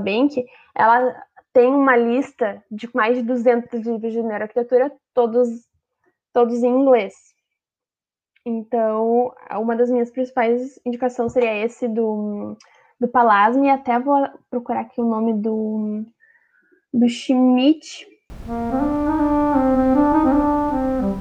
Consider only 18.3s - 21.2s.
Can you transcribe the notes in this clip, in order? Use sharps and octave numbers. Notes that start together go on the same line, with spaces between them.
A#3
C4
D4
D#4
D4
C4
C4
D4
D#4
C4
D4
C4
G3